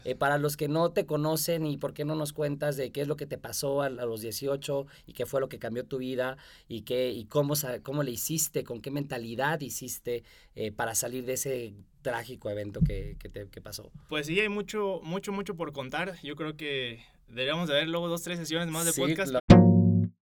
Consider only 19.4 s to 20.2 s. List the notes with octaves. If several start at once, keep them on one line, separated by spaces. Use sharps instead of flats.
G#2 F3 F#3 A#3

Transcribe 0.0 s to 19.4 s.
Eh, para los que no te conocen y por qué no nos cuentas de qué es lo que te pasó a, a los 18 y qué fue lo que cambió tu vida y, qué, y cómo, cómo le hiciste, con qué mentalidad hiciste eh, para salir de ese trágico evento que, que, te, que pasó. Pues sí, hay mucho, mucho, mucho por contar. Yo creo que deberíamos de ver luego dos, tres sesiones más de Sí, podcast, la-